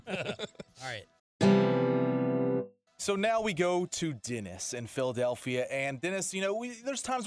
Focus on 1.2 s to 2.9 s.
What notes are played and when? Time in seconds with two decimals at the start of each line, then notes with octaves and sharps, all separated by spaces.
1.41 C3 E3 F3 G3 B3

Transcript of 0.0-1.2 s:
all right.